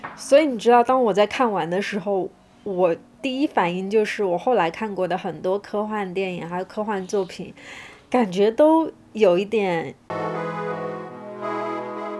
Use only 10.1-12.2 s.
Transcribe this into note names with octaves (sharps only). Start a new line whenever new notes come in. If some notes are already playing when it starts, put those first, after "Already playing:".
Already playing: G#2 E3 G#3 F#4 A4
G#4 B4
F#4
B2 G#3
E4 G#4
E4 G#4